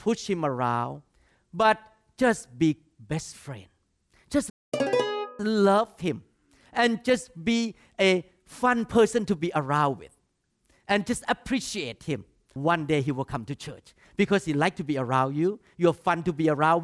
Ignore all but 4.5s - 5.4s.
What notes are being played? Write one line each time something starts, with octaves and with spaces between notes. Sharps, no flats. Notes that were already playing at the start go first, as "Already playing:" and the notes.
D5
C#4
G4
B4
G#4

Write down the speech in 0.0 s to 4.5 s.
push him around. But just be best friend. Just